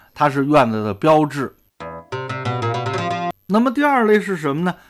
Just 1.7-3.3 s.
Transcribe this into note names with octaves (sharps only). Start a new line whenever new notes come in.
E2
C3
C3
B2
A#2
B2
C3
F#3
F3
F3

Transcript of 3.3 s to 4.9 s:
那么第二类是什么呢？